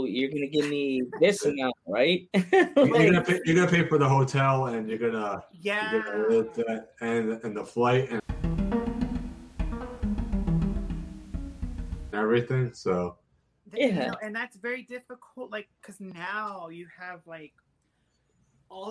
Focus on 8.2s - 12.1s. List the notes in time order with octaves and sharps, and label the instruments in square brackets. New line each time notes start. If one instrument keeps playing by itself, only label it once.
[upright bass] D#3
E3
G3
A#3
B3
B3
E4
D#4
A#3
B3
G#3
A#3
G3
E3
G3
E4
D#4
C#4
B3
D#3
D#3